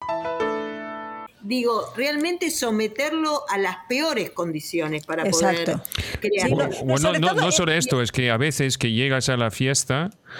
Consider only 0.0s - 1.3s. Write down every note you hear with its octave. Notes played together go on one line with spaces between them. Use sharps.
B5
E3 E5 A5
B4 E5
A3 D4 A4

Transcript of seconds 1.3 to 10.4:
digo, realmente someterlo a las peores condiciones para poder crear. bueno, no, no, solo esto, es que a veces que llegas a la fiesta,